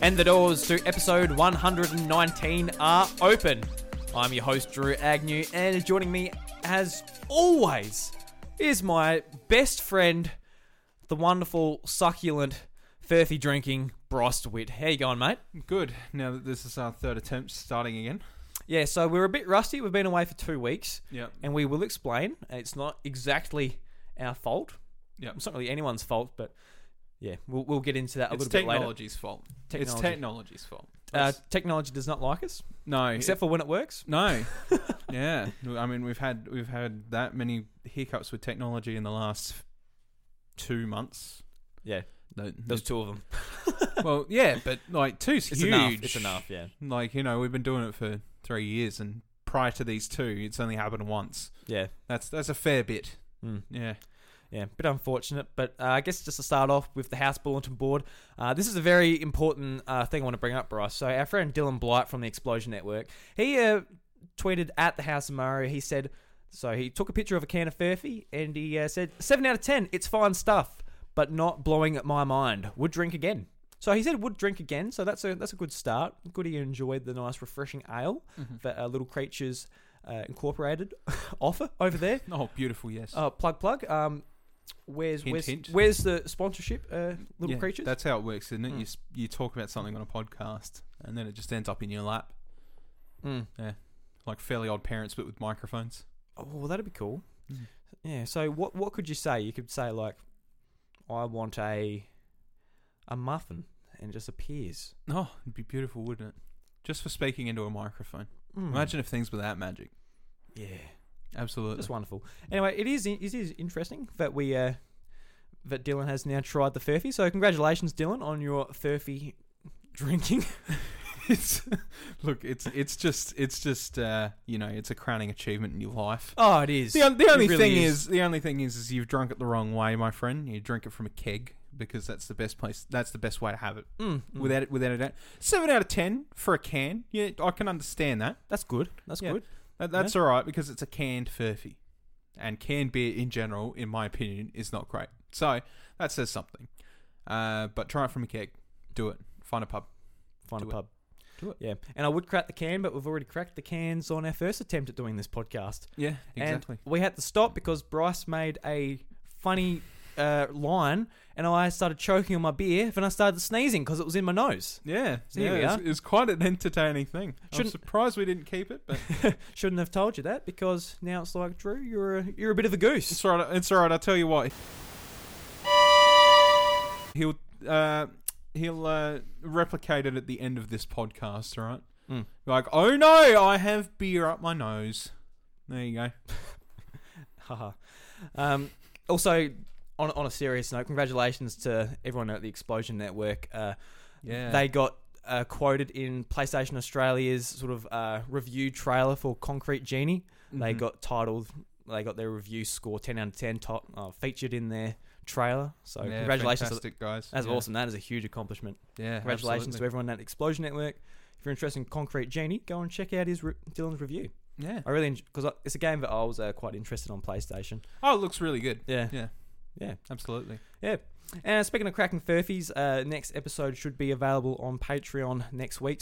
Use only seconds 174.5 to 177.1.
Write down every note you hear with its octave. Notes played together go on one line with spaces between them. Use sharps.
D5 B5